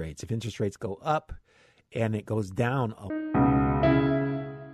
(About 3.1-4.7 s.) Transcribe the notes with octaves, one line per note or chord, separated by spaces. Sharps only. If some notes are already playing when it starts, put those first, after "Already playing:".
Already playing: D#4
C#2 B2
C#3 E4